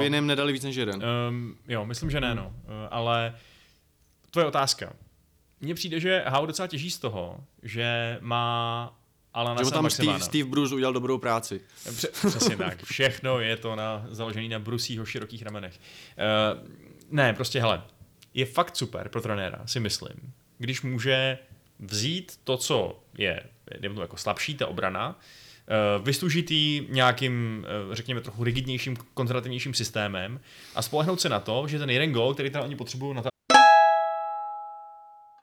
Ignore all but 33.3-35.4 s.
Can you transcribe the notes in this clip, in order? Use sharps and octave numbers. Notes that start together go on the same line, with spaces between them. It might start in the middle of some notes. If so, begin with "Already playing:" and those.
E5 G#5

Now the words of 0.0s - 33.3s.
v jiném nedali víc než jeden. Um, jo, myslím, že ne, no. Uh, ale tvoje otázka. Mně přijde, že Howe docela těží z toho, že má Alana Že tam. Steve, Steve Bruce udělal dobrou práci. Pře- přesně tak. Všechno je to na, založený na Brusího širokých ramenech. Uh, ne, prostě hele, je fakt super pro trenéra, si myslím, když může vzít to, co je, tomu jako slabší, ta obrana, eh, vyslužit ji nějakým, eh, řekněme, trochu rigidnějším, konzervativnějším systémem a spolehnout se na to, že ten jeden gol, který tam oni potřebují na to,